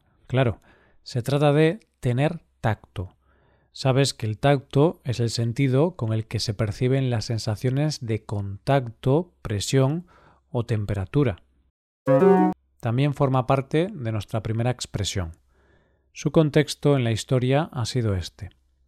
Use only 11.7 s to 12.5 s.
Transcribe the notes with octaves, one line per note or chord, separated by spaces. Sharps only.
C#3 C5
F#3 G4
D#4